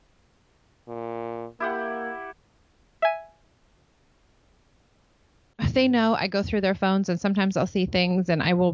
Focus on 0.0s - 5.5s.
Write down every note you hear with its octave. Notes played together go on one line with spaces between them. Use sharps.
A#2
A#3 E4 G4 F#5
E5 G#5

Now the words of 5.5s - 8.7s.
They know I go through their phones, and sometimes I'll see things, and I will